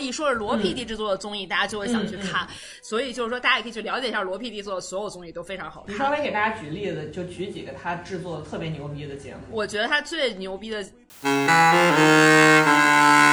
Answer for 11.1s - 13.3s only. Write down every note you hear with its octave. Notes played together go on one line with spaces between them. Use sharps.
C#3
E3
F3
D3
D#3
D3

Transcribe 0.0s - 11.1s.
一说是罗 PD 制作的综艺，大家就会想去看，所以就是说，大家也可以去了解一下罗 PD 做的所有综艺都非常好你看。稍微给大家举例子，就举几个他制作特别牛逼的节目。我觉得他最牛逼的。